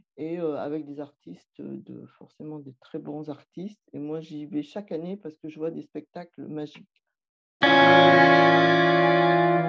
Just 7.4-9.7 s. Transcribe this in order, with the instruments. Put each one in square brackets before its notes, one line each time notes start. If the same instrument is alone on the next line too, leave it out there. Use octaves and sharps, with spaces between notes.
[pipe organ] E3 F4 [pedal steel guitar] C#4 [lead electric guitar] D5 F5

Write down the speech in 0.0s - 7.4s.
et euh, avec des artistes, de, forcément des très bons artistes. Et moi, j'y vais chaque année parce que je vois des spectacles magiques.